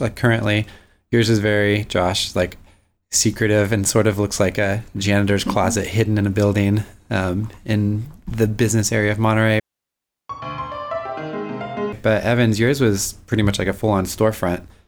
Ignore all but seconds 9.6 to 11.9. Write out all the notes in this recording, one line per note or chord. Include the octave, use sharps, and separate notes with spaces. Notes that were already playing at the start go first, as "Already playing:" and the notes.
C#6
D2
C6
D5
E5
G4
D#3
G#3
C3
F5
G#3